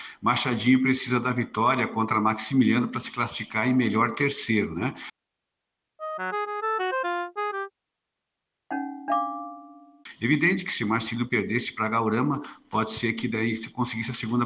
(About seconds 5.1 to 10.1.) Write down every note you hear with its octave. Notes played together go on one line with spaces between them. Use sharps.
D#5
F#3
G#4
G#4
A4
F#4
C5
F4
G#4
G4
C#4 D#4 F#5
D4 F5 D6